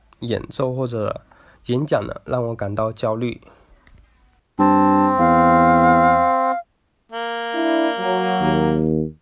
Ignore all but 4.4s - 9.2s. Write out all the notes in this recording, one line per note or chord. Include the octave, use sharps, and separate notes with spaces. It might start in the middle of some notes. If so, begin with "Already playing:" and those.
G2 C4 A5
E2 F5
A#3
D4 E4
F#3
D#2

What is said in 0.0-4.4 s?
演奏或者演讲呢，让我感到焦虑。